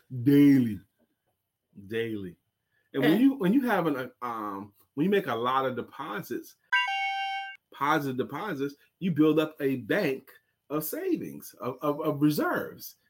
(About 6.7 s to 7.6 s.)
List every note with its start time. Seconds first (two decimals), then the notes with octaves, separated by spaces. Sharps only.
6.73 B5 G6 C#7 F7
6.88 G5